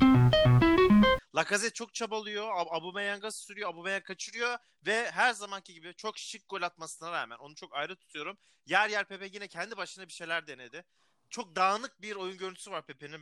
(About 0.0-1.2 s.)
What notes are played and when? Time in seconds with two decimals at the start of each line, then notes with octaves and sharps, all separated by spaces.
0.02 C4
0.14 B2
0.33 D#5
0.45 B2
0.62 E4
0.78 F#4
0.90 G#3
1.03 C5